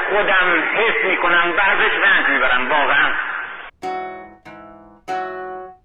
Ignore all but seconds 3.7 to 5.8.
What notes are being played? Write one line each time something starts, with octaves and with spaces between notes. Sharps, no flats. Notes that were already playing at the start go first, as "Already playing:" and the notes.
G#2 E3 F#3 F#4
G#2 E3
G#2 E3 F#3 F#4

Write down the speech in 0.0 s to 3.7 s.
خودم حس می‌کنم و ازش رنج می‌برم واقعا.